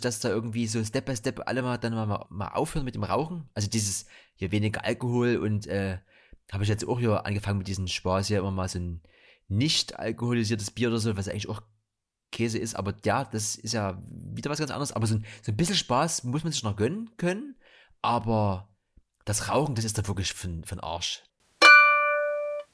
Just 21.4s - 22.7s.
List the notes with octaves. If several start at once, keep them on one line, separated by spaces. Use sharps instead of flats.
D5 F#6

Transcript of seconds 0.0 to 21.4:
dass da irgendwie so Step by Step alle mal dann mal, mal aufhören mit dem Rauchen. Also dieses hier weniger Alkohol und äh, habe ich jetzt auch hier angefangen mit diesem Spaß hier immer mal so ein nicht alkoholisiertes Bier oder so, was eigentlich auch Käse ist. Aber ja, das ist ja wieder was ganz anderes. Aber so ein, so ein bisschen Spaß muss man sich noch gönnen können. Aber das Rauchen, das ist dann wirklich für den Arsch.